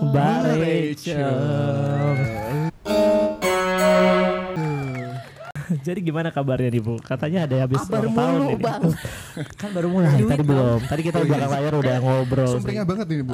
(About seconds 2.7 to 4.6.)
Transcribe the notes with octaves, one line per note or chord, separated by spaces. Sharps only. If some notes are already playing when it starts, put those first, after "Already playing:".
D#2 G#3 A3
F#3 F#5 C6 C#6
D#5 C#6